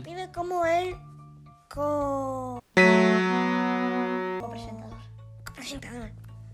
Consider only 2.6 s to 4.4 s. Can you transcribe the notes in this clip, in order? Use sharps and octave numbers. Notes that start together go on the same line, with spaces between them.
F#3 A3 B6 D#7
B3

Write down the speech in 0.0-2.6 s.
despido como el co...